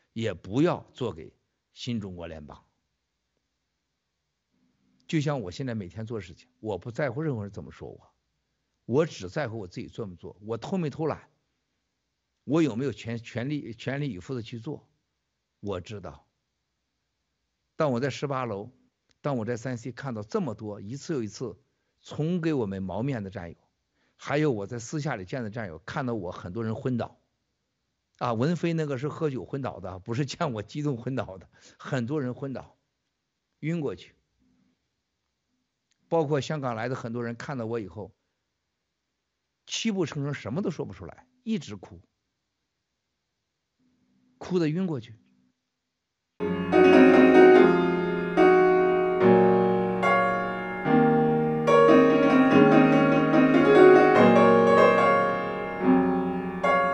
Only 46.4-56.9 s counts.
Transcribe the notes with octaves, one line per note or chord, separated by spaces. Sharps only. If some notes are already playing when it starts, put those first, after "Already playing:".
Already playing: F#2 F3 G#3 C#4
D#4 F#4
C#4
C4 D#4
F4
C4 D#4
D#4 F#4
C3 F3 G#3 F4 G#4
D#4 F#4
A#2 F#3 A#3
C#5 F5
C3 D#3 A#3
A#4 C#5
C4 D#4
C#4
C#4
C4
G#2 D#3 A#3 C#4
C4 D#4
C#4
C#4
C4 D#4
C#4 F4
G#4
D#4 F#4
D#4 F#4
A#2 F#3 A#3 C5 D#5
A#4 C#5
C#5
C5 D#5
C#5 F5
F2 C3 F#3
C#5 F5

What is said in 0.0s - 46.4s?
也不要做给新中国联邦。就像我现在每天做事情，我不在乎任何人怎么说我，我只在乎我自己做没做，我偷没偷懒，我有没有全全力全力以赴的去做，我知道。当我在十八楼，当我在三 C 看到这么多一次又一次 从给我们毛面的战友，还有我在私下里见的战友，看到我很多人昏倒，啊，文飞那个是喝酒昏倒的，不是见我激动昏倒的，很多人昏倒，晕过去，包括香港来的很多人看到我以后，泣不成声，什么都说不出来，一直哭，哭的晕过去。